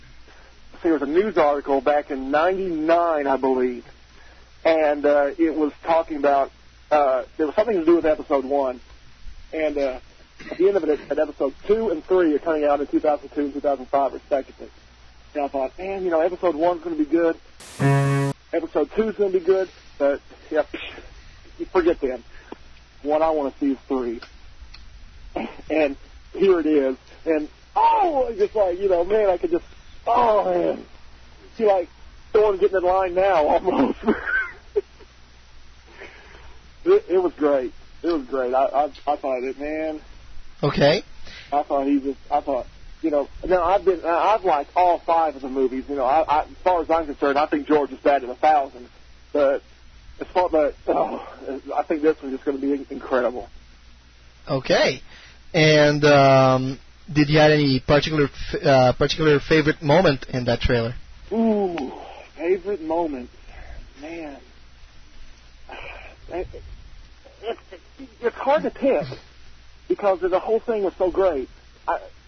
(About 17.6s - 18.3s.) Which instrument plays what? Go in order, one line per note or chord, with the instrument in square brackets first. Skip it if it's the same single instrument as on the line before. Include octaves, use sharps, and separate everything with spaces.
[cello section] C#3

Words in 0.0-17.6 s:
it was a news article back in '99, I believe, and uh, it was talking about. Uh, there was something to do with episode one, and uh, at the end of it, at episode two and three are coming out in 2002 and 2005 respectively. And I thought, man, you know, episode one's going to be good,